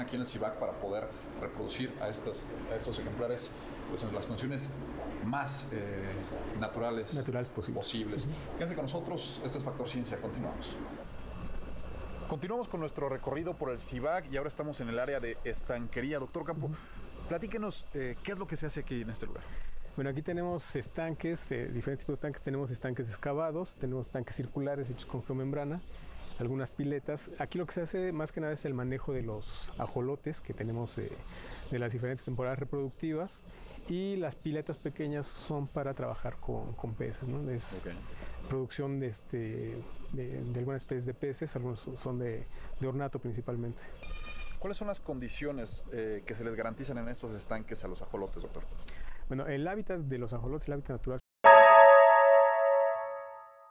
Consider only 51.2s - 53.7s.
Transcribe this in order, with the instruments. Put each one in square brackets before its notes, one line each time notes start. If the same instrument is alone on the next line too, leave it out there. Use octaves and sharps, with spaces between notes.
[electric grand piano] C#5 E5 A5 A#5 D#6 G#6